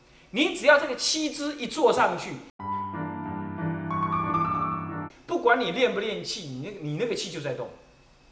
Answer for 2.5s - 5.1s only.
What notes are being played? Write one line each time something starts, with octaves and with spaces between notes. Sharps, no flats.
G2 B5
E3 A#3 D4
G2
E3 A#3 D4
G2 C#6
C#6
D6
E3 A#3 D4
D6
E6
G2 D6
E3 A#3 D4